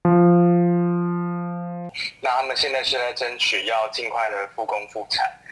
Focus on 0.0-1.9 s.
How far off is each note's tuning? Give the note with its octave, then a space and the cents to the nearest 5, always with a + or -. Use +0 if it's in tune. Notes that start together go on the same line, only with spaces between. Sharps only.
F3 -5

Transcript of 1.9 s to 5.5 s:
那他们现在是在争取要尽快的复工复产，